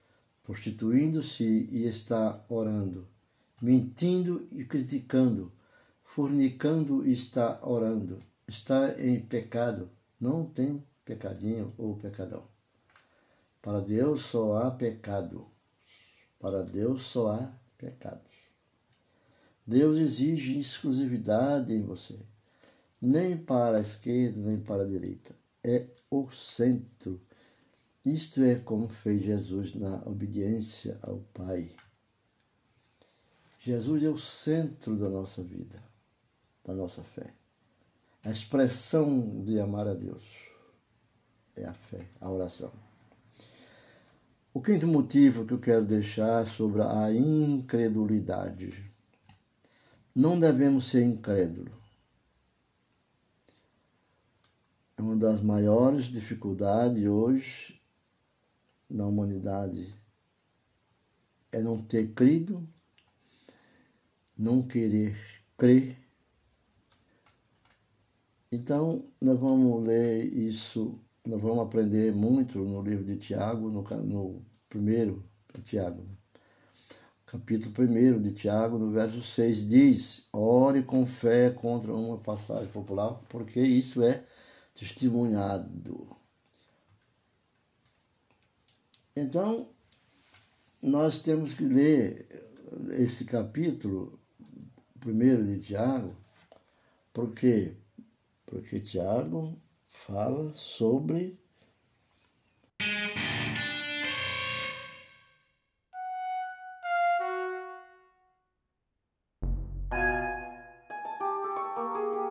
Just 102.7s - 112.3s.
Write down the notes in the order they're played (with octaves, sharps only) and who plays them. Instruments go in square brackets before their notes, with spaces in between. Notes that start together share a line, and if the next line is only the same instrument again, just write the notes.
[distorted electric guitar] G#3
D2 A#2
D4
C5 C#5
[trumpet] F#5
F5
F#4
[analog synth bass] F#1
[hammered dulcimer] B2 F4 [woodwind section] G#5
[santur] G#5
A5
G4
A4
C#6
A#3
G#4
G4